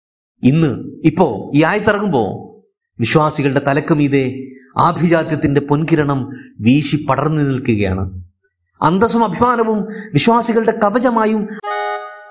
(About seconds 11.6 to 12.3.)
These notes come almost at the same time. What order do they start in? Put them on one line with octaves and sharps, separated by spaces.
G#4 D#5 F#5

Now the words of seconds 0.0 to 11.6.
ഇന്ന് ഇപ്പോ ഈ ആയത്തിറങ്ങുമ്പോ വിശ്വാസികളുടെ തലക്ക് മീതെ ആഭിജാത്യത്തിന്റെ പൊൻകിരണം വീശി പടർന്നു നിൽക്കുകയാണ്. അന്തസ്സും അഭിമാനവും വിശ്വാസികളുടെ കവചമായും